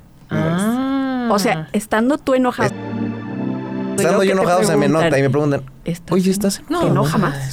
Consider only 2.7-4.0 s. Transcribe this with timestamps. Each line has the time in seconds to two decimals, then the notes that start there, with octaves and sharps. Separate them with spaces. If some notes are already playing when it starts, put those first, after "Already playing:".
Already playing: A2 G3 A#3 D4 A5
3.21 C3 G3 C4 E4 A5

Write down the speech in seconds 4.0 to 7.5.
y Estando yo enojado se me nota y me preguntan, ¿estás oye, ¿estás No. ¿Te enojado? enoja más?